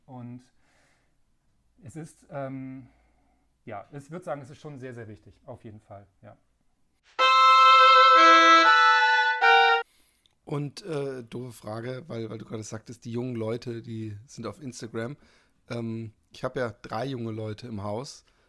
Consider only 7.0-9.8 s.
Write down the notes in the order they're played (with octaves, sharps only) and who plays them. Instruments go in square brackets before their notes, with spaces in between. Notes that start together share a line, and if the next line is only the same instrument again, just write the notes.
[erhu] C5 [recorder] E6
[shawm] E4
[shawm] B4 [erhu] A5
[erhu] A#4 [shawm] F#5 [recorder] G5